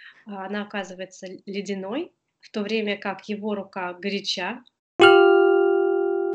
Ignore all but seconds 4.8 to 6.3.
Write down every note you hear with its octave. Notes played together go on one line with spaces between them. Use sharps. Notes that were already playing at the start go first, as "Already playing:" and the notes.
F4 G4 F6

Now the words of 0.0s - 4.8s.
а, она оказывается ледяной, в то время как его рука горяча,